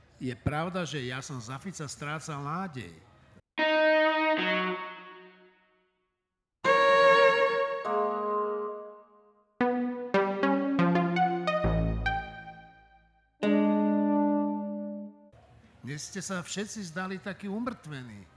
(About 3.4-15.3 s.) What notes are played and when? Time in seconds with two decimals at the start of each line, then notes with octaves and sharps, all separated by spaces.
3.59 D#4
4.38 F#3
6.65 A#4 C#5
7.84 G#3 A#3
9.61 B3
10.14 G3
10.43 C#4
10.79 F3
10.95 F4
11.16 F#5
11.47 D#5
11.64 A1
12.06 G5
13.43 G#3 D4